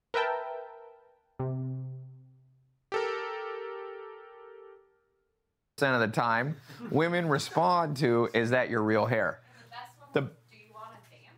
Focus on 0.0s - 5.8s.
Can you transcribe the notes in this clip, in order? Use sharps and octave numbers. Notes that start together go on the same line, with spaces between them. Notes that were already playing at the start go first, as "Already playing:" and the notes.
A#4 B4 E5 G5 A5
C3
G4 A4 A#4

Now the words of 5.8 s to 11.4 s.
of the time women respond to is that your real hair. The best one The- was, do you want to dance?